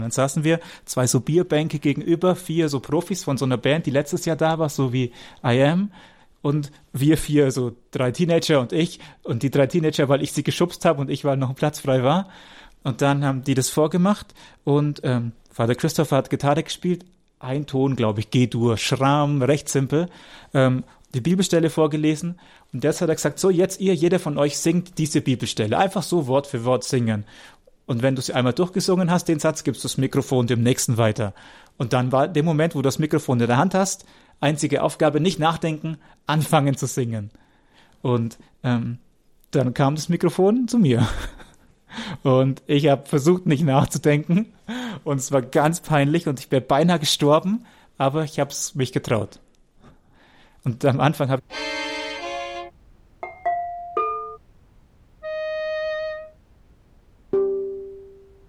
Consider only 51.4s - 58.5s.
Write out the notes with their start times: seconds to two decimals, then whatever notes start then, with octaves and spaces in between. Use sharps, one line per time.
51.52 D4 D#4 A4 C#5 G6 C7
52.20 F4 G#4 C#5
53.23 F#5
53.46 F5
53.97 A4
55.23 D#5
57.33 G4